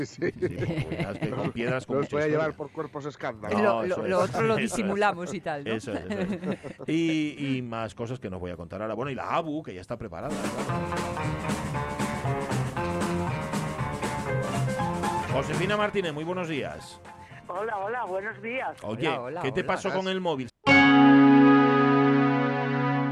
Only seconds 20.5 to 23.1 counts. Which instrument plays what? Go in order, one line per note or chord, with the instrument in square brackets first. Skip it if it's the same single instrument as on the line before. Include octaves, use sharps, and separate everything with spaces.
[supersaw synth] C#3 B3 [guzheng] C#4 C#5 F#5 [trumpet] G#4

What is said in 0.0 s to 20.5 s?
Sí, sí, sí. ruinas que, con piedras con Los voy a llevar por cuerpos escándalos. No, lo, lo, otro lo disimulamos y tal, ¿no? Eso es, eso es. Y, y, más cosas que nos voy a contar ahora. Bueno, y la ABU, que ya está preparada. Josefina Martínez, muy buenos días. Hola, hola, buenos días. Oye, ¿qué te pasó con el móvil?